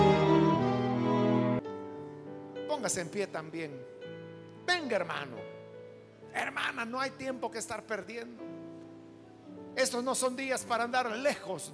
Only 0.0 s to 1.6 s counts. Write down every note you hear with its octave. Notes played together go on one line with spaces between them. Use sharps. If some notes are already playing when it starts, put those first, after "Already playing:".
Already playing: E2 D#3 G3 G#4
E4
B2 G#3 G4
E4